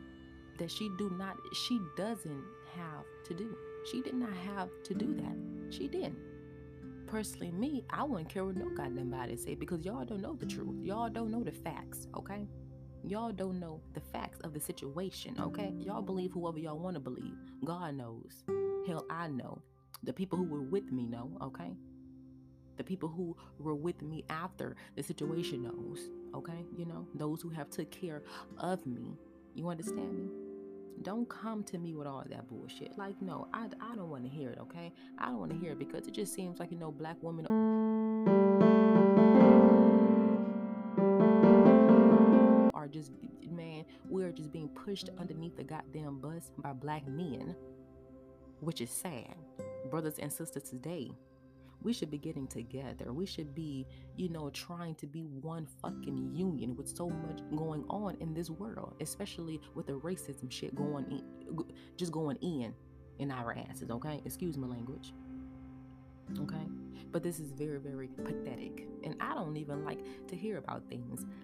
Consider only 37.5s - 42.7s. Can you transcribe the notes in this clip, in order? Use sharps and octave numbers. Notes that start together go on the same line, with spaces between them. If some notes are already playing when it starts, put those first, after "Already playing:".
Already playing: A3
G3
A3
G3
A3
C4
G3 A#3
G3
A3
G3 A#3
A3 C4
G3 A#3
A3
A3 C4